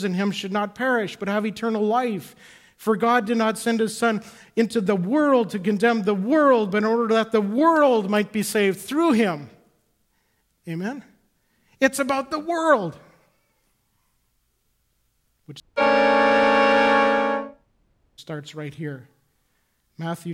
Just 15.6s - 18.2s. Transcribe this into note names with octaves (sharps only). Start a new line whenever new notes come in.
A3 C#4 D4 A#4 C#5 D5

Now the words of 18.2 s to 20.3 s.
starts right here. Matthew